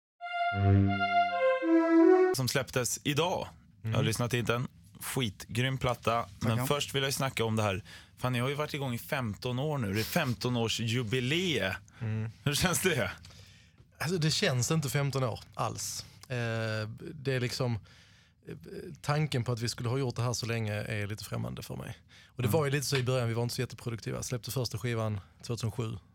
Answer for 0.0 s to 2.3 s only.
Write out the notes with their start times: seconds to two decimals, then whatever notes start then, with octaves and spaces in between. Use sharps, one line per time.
0.19 F5
0.51 G2
0.83 F5
1.29 C5
1.61 E4
1.98 F#4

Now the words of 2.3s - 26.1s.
som släpptes idag. Jag har lyssnat in den. Skitgrym platta. Men Tackar. först vill jag ju snacka om det här. Fan, ni har ju varit igång i 15 år nu. Det är 15-årsjubileum. Hur känns det? Alltså, det känns inte 15 år alls. Eh, det är liksom, tanken på att vi skulle ha gjort det här så länge är lite främmande för mig. Och det var ju lite så i början, vi var inte så jätteproduktiva. Släppte första skivan 2007.